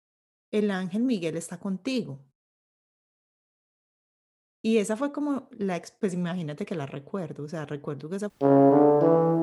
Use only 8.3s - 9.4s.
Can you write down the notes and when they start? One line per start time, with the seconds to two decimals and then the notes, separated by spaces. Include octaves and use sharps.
8.41 C#3
8.72 D3
9.01 E3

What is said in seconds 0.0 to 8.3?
el ángel Miguel está contigo. Y esa fue como la pues imagínate que la recuerdo, o sea, recuerdo que esa